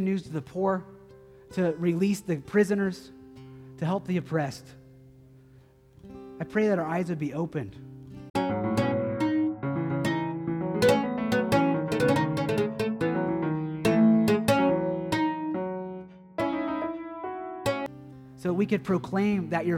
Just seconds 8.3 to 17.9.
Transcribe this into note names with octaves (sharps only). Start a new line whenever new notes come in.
F#3 C#4
G#2
A2
B2 C#4
D#4
C#3
E3
C#3
E3 D#4
E3
F#3
G#3
B3
A3 C#4
B3
A3
F#3 B3
E3 C#4
D#3
D#3
A3
C#3 B3
C#4
D#3 D#4
C#4
A3
G#3
A3
E3 B3
F#3
E3
D#3
E3 A3
G#3
C#4
F#3
E3
D#4
F#3
C#4 E4
D#4
D#4
E4
F#4
C#4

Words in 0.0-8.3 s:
news to the poor, to release the prisoners, to help the oppressed. I pray that our eyes would be opened